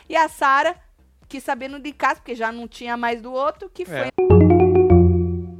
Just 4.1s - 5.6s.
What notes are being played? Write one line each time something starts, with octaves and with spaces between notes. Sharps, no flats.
F#4
F#2 F3 G#4
D#4
F4
F#4
F#4
F2 F3 F4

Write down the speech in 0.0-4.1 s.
E a Sara quis saber no Nicásio, porque já não tinha mais do outro, que foi É.